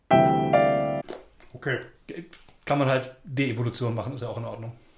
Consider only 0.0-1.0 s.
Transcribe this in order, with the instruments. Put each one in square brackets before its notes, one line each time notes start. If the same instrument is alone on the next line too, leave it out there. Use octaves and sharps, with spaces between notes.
[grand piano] D2 C3 E3 G3 E5 G5
D5 F5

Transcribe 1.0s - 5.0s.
Okay. Kann man halt De-Evolution machen, ist ja auch in Ordnung.